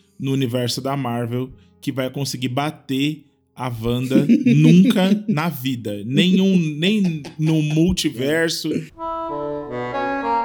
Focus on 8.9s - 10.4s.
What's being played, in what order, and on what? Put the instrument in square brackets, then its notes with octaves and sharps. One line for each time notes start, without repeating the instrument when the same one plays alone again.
[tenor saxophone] E4
D3
B2
C#4
A#3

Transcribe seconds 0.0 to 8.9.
no universo da Marvel que vai conseguir bater a Wanda nunca na vida. Nenhum, nem no multiverso,